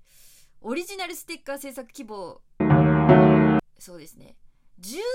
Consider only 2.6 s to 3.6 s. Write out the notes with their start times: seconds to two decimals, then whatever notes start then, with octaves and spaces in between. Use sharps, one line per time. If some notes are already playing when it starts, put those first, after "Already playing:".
Already playing: D#2 D#3 F#3 A3
2.70 D#2
3.09 D#3 F#3 A3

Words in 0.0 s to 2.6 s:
オリジナルステッカー制作希望、